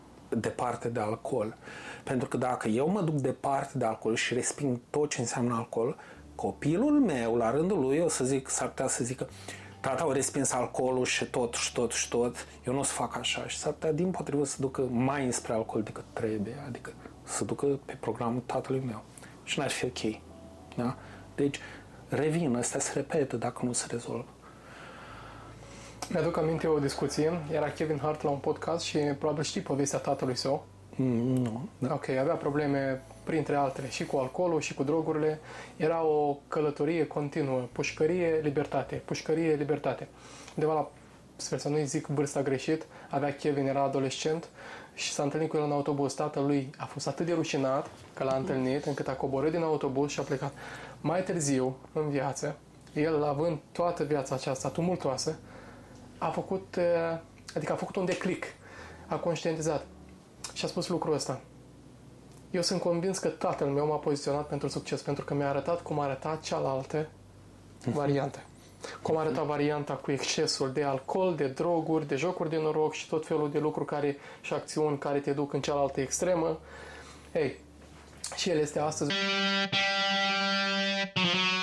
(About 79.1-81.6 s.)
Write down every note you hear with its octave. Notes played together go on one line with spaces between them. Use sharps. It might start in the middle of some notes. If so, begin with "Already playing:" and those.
Already playing: G3
G3
F#3
F3
F#3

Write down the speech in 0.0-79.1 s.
departe de alcool. Pentru că dacă eu mă duc departe de alcool și resping tot ce înseamnă alcool, copilul meu, la rândul lui, o să zic, s-ar putea să zică tata a respins alcoolul și tot, și tot, și tot, eu nu o să fac așa și s-ar putea din potrivă să ducă mai înspre alcool decât trebuie, adică să ducă pe programul tatălui meu. Și n-ar fi ok. Da? Deci, revin, ăsta se repetă dacă nu se rezolvă. Mi-aduc aminte o discuție. Era Kevin Hart la un podcast și probabil știi povestea tatălui său. Mm, nu. Da. Ok, avea probleme printre altele și cu alcoolul și cu drogurile. Era o călătorie continuă, pușcărie, libertate, pușcărie, libertate. Undeva la sper să nu-i zic vârsta greșit, avea Kevin, era adolescent și s-a întâlnit cu el în autobuz. Tatălui a fost atât de rușinat că l-a întâlnit încât a coborât din autobuz și a plecat. Mai târziu, în viață, el, având toată viața aceasta tumultoasă, a făcut, uh, adică a făcut un declic, a conștientizat și a spus lucrul ăsta. Eu sunt convins că tatăl meu m-a poziționat pentru succes, pentru că mi-a arătat cum arăta cealaltă variantă. Cum arăta varianta cu excesul de alcool, de droguri, de jocuri de noroc și tot felul de lucruri care, și acțiuni care te duc în cealaltă extremă. Ei, și el este astăzi